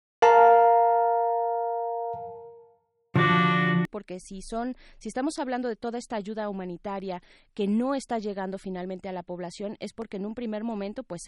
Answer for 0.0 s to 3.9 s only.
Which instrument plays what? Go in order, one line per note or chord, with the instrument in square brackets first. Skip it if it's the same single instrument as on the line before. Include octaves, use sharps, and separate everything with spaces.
[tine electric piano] A#4 F5 A5 A#5
[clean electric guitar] D3 D5 [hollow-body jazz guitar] F3 [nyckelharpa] D4 F#4